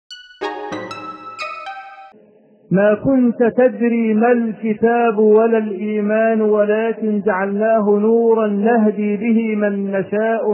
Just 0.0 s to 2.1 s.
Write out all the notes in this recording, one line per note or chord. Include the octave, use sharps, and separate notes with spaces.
F#6
D#4 F#4 G#4 C#5 G#5 A#5
A2 F#3 G3 D#4 C5 B6
E6
D#5 E5 D#6 E6 C#7 D#7
G5